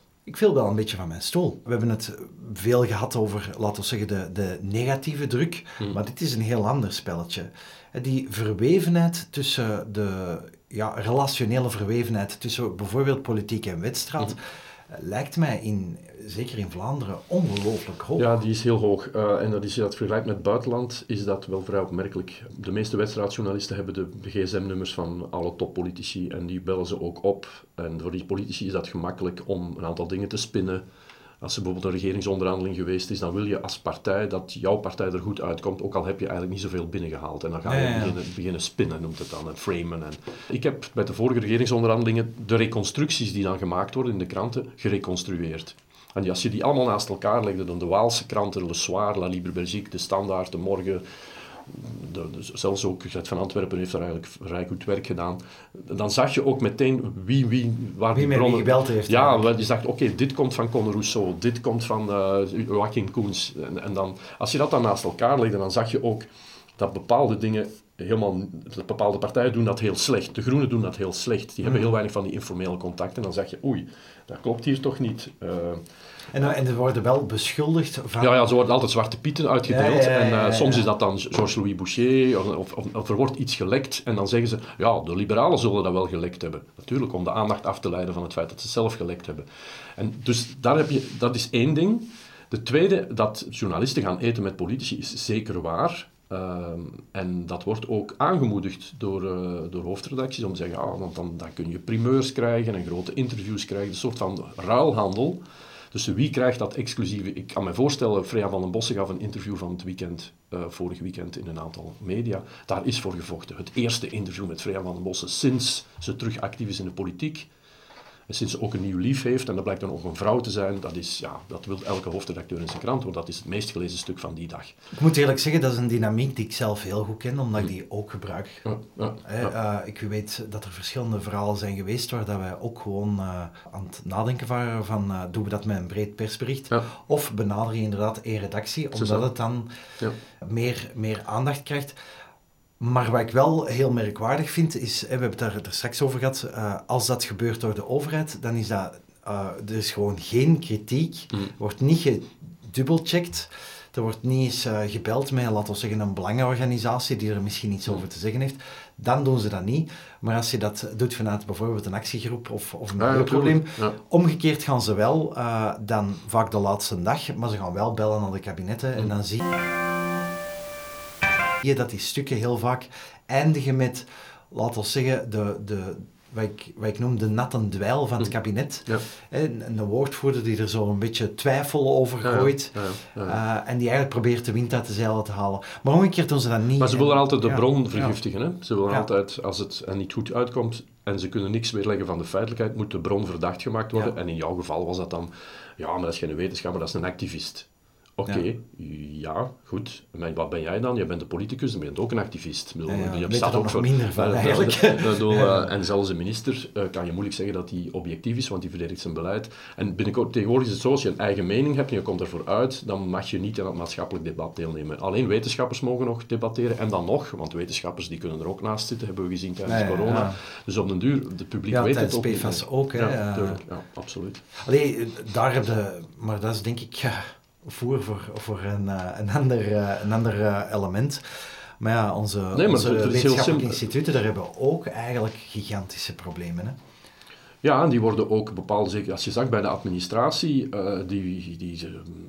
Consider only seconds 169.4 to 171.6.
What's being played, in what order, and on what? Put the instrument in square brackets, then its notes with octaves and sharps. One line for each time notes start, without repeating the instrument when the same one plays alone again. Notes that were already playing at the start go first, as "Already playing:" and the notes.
Already playing: [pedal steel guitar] F3 C4
F5
D5 G5
D5 G5
C5 F5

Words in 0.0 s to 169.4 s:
Ik viel wel een beetje van mijn stoel. We hebben het veel gehad over, laten we zeggen, de, de negatieve druk, mm. maar dit is een heel ander spelletje. Die verwevenheid tussen de ja, relationele verwevenheid tussen bijvoorbeeld politiek en wedstrijd, mhm. Lijkt mij in, zeker in Vlaanderen, ongelooflijk hoog. Ja, die is heel hoog. Uh, en dat is, dat vergelijkt met het buitenland, is dat wel vrij opmerkelijk. De meeste wedstrijdjournalisten hebben de gsm-nummers van alle toppolitici en die bellen ze ook op. En voor die politici is dat gemakkelijk om een aantal dingen te spinnen als er bijvoorbeeld een regeringsonderhandeling geweest is, dan wil je als partij dat jouw partij er goed uitkomt, ook al heb je eigenlijk niet zoveel binnengehaald. En dan ga je Beginnen, beginnen spinnen, noemt het dan, het framen. En ik heb bij de vorige regeringsonderhandelingen de reconstructies die dan gemaakt worden in de kranten gereconstrueerd. En als je die allemaal naast elkaar legde, dan de Waalse kranten, Le Soir, La Libre Belgique, De Standaard, De Morgen, zelfs ook het van Antwerpen heeft er eigenlijk vrij goed werk gedaan. Dan zag je ook meteen wie, wie waar wie die bronnen... gebeld heeft. Ja, je zag, oké, dit komt van Conor Rousseau, dit komt van uh, Joachim Koens. En, en, dan, als je dat dan naast elkaar legde, dan zag je ook dat bepaalde dingen helemaal... Dat bepaalde partijen doen dat heel slecht. De Groenen doen dat heel slecht. Die hebben mhm. heel weinig van die informele contacten. En dan zeg je, oei, dat klopt hier toch niet. Uh, en, en ze worden wel beschuldigd van... Ja, ja ze worden altijd zwarte pieten uitgedeeld. en uh, soms is dat dan Georges-Louis Boucher, of, of, of, er wordt iets gelekt. En dan zeggen ze, ja, de liberalen zullen dat wel gelekt hebben. Natuurlijk, om de aandacht af te leiden van het feit dat ze zelf gelekt hebben. En dus daar heb je, dat is één ding. De tweede, dat journalisten gaan eten met politici, is zeker waar. Ehm, en dat wordt ook aangemoedigd door, uh, door hoofdredacties om te zeggen, ah, want dan, dan kun je primeurs krijgen en grote interviews krijgen, een soort van ruilhandel. Dus wie krijgt dat exclusieve? Ik kan me voorstellen, Freya van den Bossen gaf een interview van het weekend, uh, vorig weekend in een aantal media. Daar is voor gevochten. Het eerste interview met Freya van den Bossen sinds ze terug actief is in de politiek. Sinds ze ook een nieuw lief heeft, en dat blijkt dan ook een vrouw te zijn, dat, is, ja, dat wil elke hoofdredacteur in zijn krant, want dat is het meest gelezen stuk van die dag. Ik moet eerlijk zeggen, dat is een dynamiek die ik zelf heel goed ken, omdat ik die ook gebruik. Ja, ja, uh, ik weet dat er verschillende verhalen zijn geweest waar dat wij ook gewoon uh, aan het nadenken waren van, uh, doen we dat met een breed persbericht? Of benaderen je inderdaad een redactie, omdat het dan meer, meer aandacht krijgt. Maar wat ik wel heel merkwaardig vind, is, we hebben het daar, er straks over gehad, uh, als dat gebeurt door de overheid, dan is dat, uh, er is gewoon geen kritiek, mm. wordt niet gedubbelcheckt, er wordt niet eens uh, gebeld met, laten we zeggen, een belangenorganisatie die er misschien iets over te zeggen heeft. Dan doen ze dat niet. Maar als je dat doet vanuit bijvoorbeeld een actiegroep of, of een ja, probleem, ja. omgekeerd gaan ze wel, dan vaak de laatste dag, maar ze gaan wel bellen naar de kabinetten. Mm. En dan zie